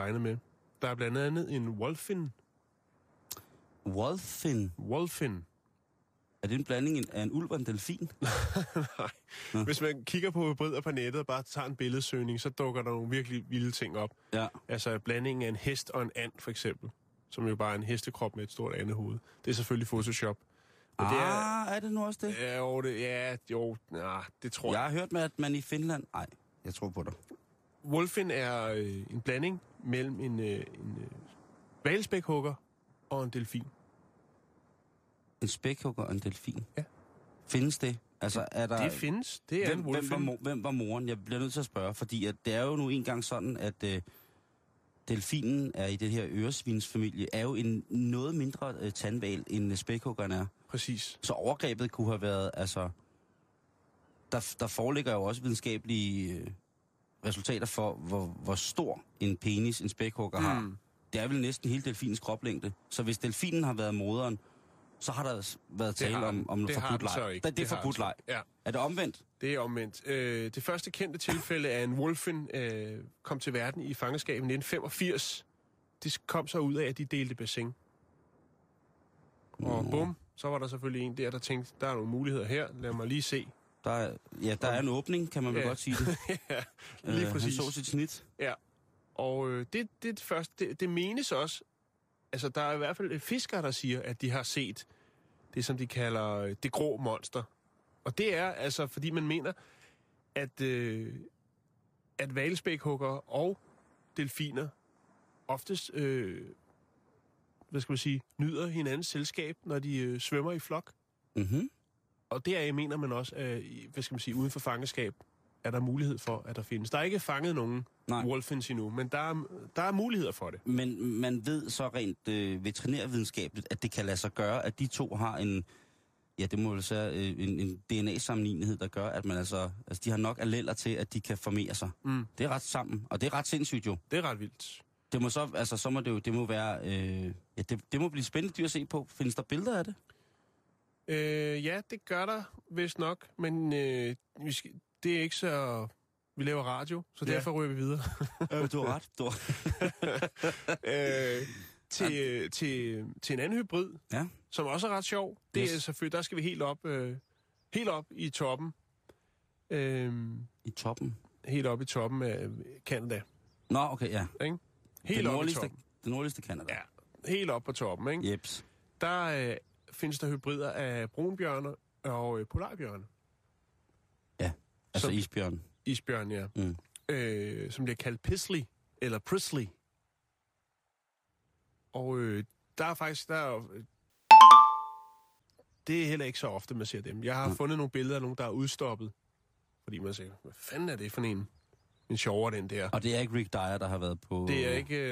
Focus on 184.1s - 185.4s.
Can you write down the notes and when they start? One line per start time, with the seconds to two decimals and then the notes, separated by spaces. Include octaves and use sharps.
184.31 A5
184.41 C6
184.51 D6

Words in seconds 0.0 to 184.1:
regnede med. Der er blandt andet en Wolfin. Wolfin, Wolfin. er det en blanding af en ulv og en delfin? Nej. Hvis man kigger på hybrider på nettet og bare tager en billedsøgning, så dukker der nogle virkelig vilde ting op. Ja. Altså blandingen af en hest og en and, for eksempel. Som jo bare er en hestekrop med et stort andehoved. Det er selvfølgelig Photoshop. Men det er, ah, er det nu også det? ja, jo, det, ja, jo, nej, det tror Jeg jeg. har hørt med, at man i Finland... Nej, jeg tror på dig. Wolfin er øh, en blanding mellem en, øh, en øh, valspækhugger og en delfin. En spækhugger og en delfin. Ja. Findes det? Altså, er der... Det findes. Det er hvem, en hvem, var, hvem var moren? Jeg bliver nødt til at spørge, fordi at det er jo nu engang sådan, at øh, delfinen er i det her øresvinsfamilie, er jo en noget mindre øh, tandval, end øh, spækhuggeren er. Præcis. Så overgrebet kunne have været, altså... Der, der foreligger jo også videnskabelige øh, resultater for, hvor, hvor stor en penis en spækhugger mm. har. Det er vel næsten hele delfinens kroplængde. Så hvis delfinen har været moderen, så har der været tale om, om Det forbudt leg. Det, det er Det har forbudt leg. Ja. Er det omvendt? Det er omvendt. Øh, det første kendte tilfælde af en wolfin øh, kom til verden i fangenskab i 1985. Det kom så ud af, at de delte bassin. Og bum, så var der selvfølgelig en der, der tænkte, der er nogle muligheder her, lad mig lige se. Der er, ja, der er en åbning, kan man vel Ja. godt sige det. ja, lige Øh, præcis. Han så sit snit. Ja. Og øh, det, det, det første, det, det menes også, altså der er i hvert fald fiskere, der siger, at de har set det, som de kalder øh, det grå monster. Og det er altså, fordi man mener, at, øh, at valspækhugger og delfiner oftest, øh, hvad skal man sige, nyder hinandens selskab, når de øh, svømmer i flok. Mm-hmm. Og der mener man også, at, i- hvad skal man sige, uden for fangeskab, er der mulighed for, at der findes. Der er ikke fanget nogen Nej. wolfins endnu, men der er, der er muligheder for det. Men man ved så rent øh, veterinærvidenskabeligt, at det kan lade sig gøre, at de to har en, ja, det må vel sige, øh, en, en DNA-sammenlignelighed, der gør, at man altså, altså, de har nok alleller til, at de kan formere sig. Mm. Det er ret sammen, og det er ret sindssygt jo. Det er ret vildt. Det må så, altså, så må det jo, det må være, øh, ja, det, det må blive spændende dyr at se på. Findes der billeder af det? Øh, ja, det gør der vist nok, men øh, vi skal, det er ikke så... Vi laver radio, så Ja. derfor ryger vi videre. Øh, du har ret. Du har... øh, til, til, til en anden hybrid, Ja. som også er ret sjov. Det Yes. er selvfølgelig, der skal vi helt op, øh, helt op i toppen. Øh, I toppen. helt op i toppen af Canada. Nå, okay, ja. Ikke? Helt det op i toppen. det nordligste Canada. Ja, helt op på toppen. Ikke? Jeps. Der øh, findes der hybrider af brunbjørne og øh, polarbjørne. Ja, altså Så- isbjørn. Isbjørn, ja. Mm. Øh, som bliver kaldt Pisley, eller Prisley. Og øh, der er faktisk, der er,